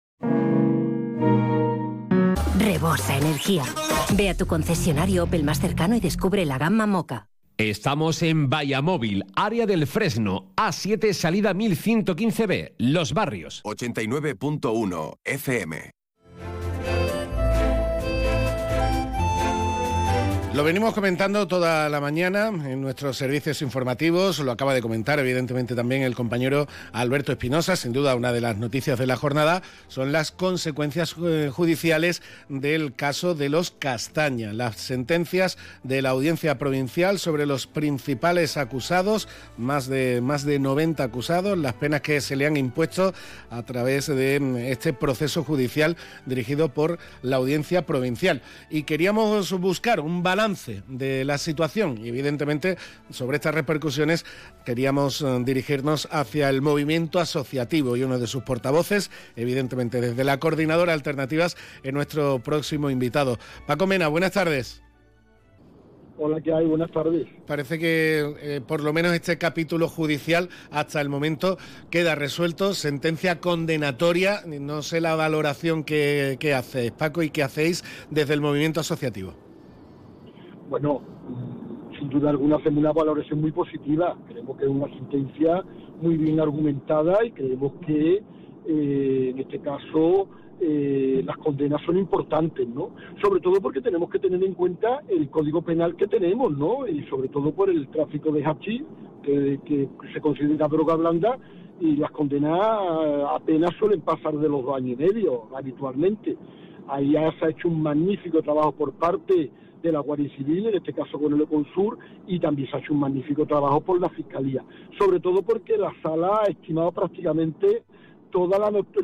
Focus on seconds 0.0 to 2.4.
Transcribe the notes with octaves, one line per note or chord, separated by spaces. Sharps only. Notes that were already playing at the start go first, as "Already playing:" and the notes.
C#3 E3 G#3 A#3
B2 G#3 D#4 A#4
F#3